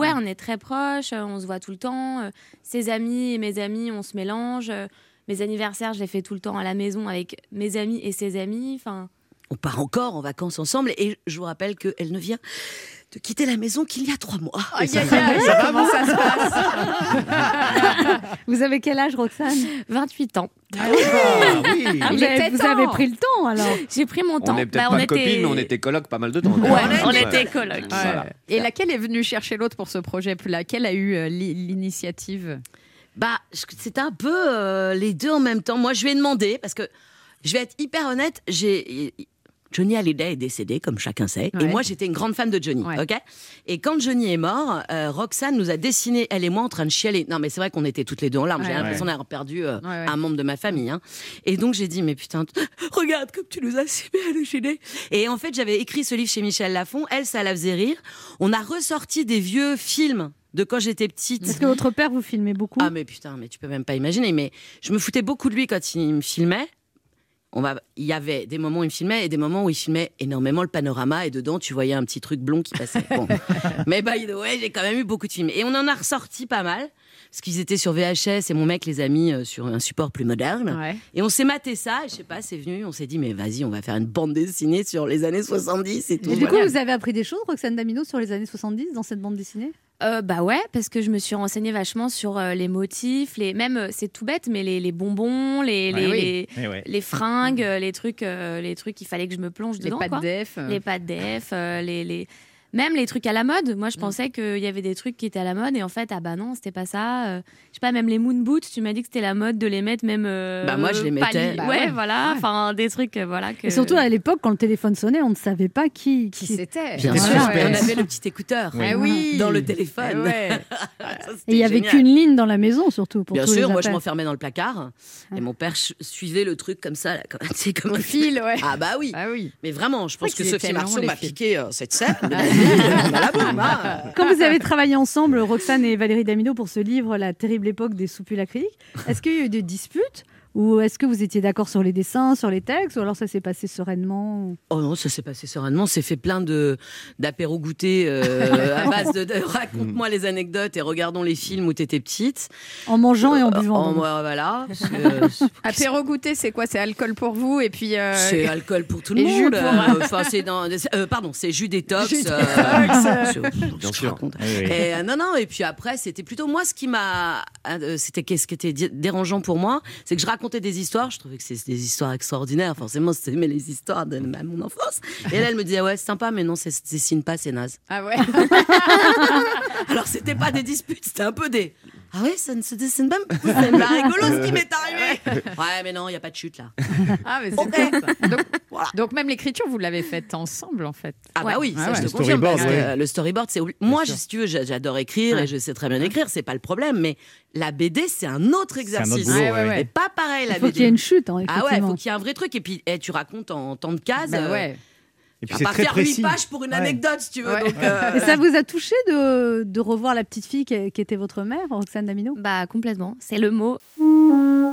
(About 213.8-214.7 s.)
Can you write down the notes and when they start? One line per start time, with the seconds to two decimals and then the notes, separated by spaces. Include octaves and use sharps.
213.99 D#4
214.30 C#4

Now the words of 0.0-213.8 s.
Ouais, on est très proches. euh, On se voit tout le temps. euh, Ses amis et mes amis, on se mélange. euh, Mes anniversaires, je les fais tout le temps à la maison avec mes amis et ses amis. Enfin, On part encore en vacances ensemble et je vous rappelle qu'elle ne vient de quitter la maison qu'il y a trois mois. Aïe, aïe, aïe, comment ça se passe Vous avez quel âge, Roxane 28 ans. Ah oui. Ah, vous, il avez, était vous temps. avez pris le temps alors. J'ai pris mon temps. On est peut-être Bah, pas copines, mais on était colocs pas mal de temps. Ouais, on était colocs. Voilà. Et laquelle est venue chercher l'autre pour ce projet Laquelle a eu euh, l'i- l'initiative? Bah, c'était un peu euh, les deux en même temps. Moi, je lui ai demandé, parce que je vais être hyper honnête, j'ai. Johnny Hallyday est décédé, comme chacun sait. Et moi, j'étais une grande fan de Johnny. Ouais. ok? Et quand Johnny est mort, euh, Roxane nous a dessiné, elle et moi, en train de chialer. Non, mais c'est vrai qu'on était toutes les deux en larmes. J'ai Ouais. l'impression d'avoir perdu euh, Ouais, ouais. un membre de ma famille. hein. Et donc, j'ai dit, mais putain, regarde comme tu nous as si bien hallucinés. Et en fait, j'avais écrit ce livre chez Michel Lafon. Elle, ça la faisait rire. On a ressorti des vieux films de quand j'étais petite. Parce que votre père vous filmait beaucoup. Ah mais putain, mais tu peux même pas imaginer. Mais je me foutais beaucoup de lui quand il me filmait. On va, il y avait des moments où il me filmait et des moments où il filmait énormément le panorama et dedans tu voyais un petit truc blond qui passait. Bon. mais by the way, j'ai quand même eu beaucoup de films et on en a ressorti pas mal parce qu'ils étaient sur VHS et mon mec les a mis euh, sur un support plus moderne. Ouais. Et on s'est maté ça, je sais pas, c'est venu, on s'est dit mais vas-y, on va faire une bande dessinée sur les années 70 et tout. Et du coup, vous avez appris des choses, Roxane Damino, sur les années 70 dans cette bande dessinée? Euh, bah ouais, parce que je me suis renseignée vachement sur euh, les motifs, les même euh, c'est tout bête, mais les, les bonbons, les Ouais, les, oui. les, Eh ouais. les fringues, les trucs, euh, les trucs, il fallait que je me plonge Les dedans. pattes quoi. def. Les pâtes def, les, les même les trucs à la mode. Moi, je pensais qu'il y avait des trucs qui étaient à la mode et en fait, ah bah non, c'était pas ça. Euh, je sais pas, même les moon boots, tu m'as dit que c'était la mode de les mettre même. euh, Bah, moi, je les pas mettais. Bah ouais, ouais. voilà. Ouais. Enfin, des trucs, euh, voilà. Que... Et surtout à l'époque, quand le téléphone sonnait, on ne savait pas qui. Qui c'était Bien sûr, suspense. on avait le petit écouteur Eh oui. dans le téléphone. Eh ouais. Et il y avait qu'une ligne dans la maison, surtout. Pour Bien tous sûr, les moi je m'enfermais dans le placard et mon père suivait le truc comme ça, là, comme, comme un fil, ouais. Ah bah oui. Ah oui. Mais vraiment, je pense C'est que Sophie Marceau m'a piqué cette scène. Quand vous avez travaillé ensemble, Roxane et Valérie Damido, pour ce livre, La terrible époque des soupules acryliques, est-ce qu'il y a eu des disputes Ou est-ce que vous étiez d'accord sur les dessins, sur les textes Ou alors ça s'est passé sereinement Oh non, ça s'est passé sereinement. C'est fait plein de d'apéros goûter euh, à base de, de raconte-moi les anecdotes et regardons les films où t'étais petite. En mangeant et en Euh, buvant. en- voilà. euh, Apéro goûter, c'est quoi? C'est alcool pour vous et puis. euh, C'est alcool pour tout le et jus monde. pour- Enfin, c'est dans. euh, pardon, c'est jus détox. Jus Bien sûr. raconte. Oui, oui. Et, euh, non, non. Et puis après, c'était plutôt moi ce qui m'a. euh, c'était qu'est-ce qui était dérangeant pour moi, c'est que je racontais racontait des histoires. Je trouvais que c'est des histoires extraordinaires. Forcément, c'était les histoires de ma- mon enfance. Et là, elle me disait ouais, c'est sympa, mais non, c'est c'est signe pas, c'est naze. Ah ouais. Alors, c'était pas des disputes, c'était un peu des. Ah ouais, ça ne se dessine pas. C'est pas rigolo ce qui m'est arrivé. Ouais, mais non, il y a pas de chute là. Ah, mais c'est ça. Donc, donc même l'écriture, vous l'avez faite ensemble en fait. Ah bah oui, ça, Ah je te confirme. Parce que ouais. euh, le storyboard, c'est moi, je- si tu veux, j'a- j'adore écrire Ouais. et je sais très bien écrire, c'est pas le problème. Mais la BD, c'est un autre exercice. boulot, Ouais, ouais, ouais. Et pas pareil la Il faut BD. qu'il y ait une chute, hein, Ah ouais, effectivement. faut qu'il y ait un vrai truc. Et puis, eh, tu racontes en temps de cases. Bah euh, ouais. Et puis c'est pas très faire précis. 8 pages pour une Ouais. anecdote, si tu veux. Ouais. donc, euh, Et ça vous a touché de, de revoir la petite fille qui, qui était votre mère, Roxane Damino Bah complètement, c'est le mot.